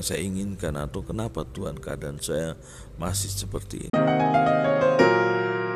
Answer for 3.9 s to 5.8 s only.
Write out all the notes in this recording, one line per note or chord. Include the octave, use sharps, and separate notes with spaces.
C3 D#3 A#3 D#5
F#5
G#5
F5
D#5
C#5
C5
A#2 F#3 A#3 A#4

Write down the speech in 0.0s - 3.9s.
saya inginkan atau kenapa Tuhan keadaan saya masih seperti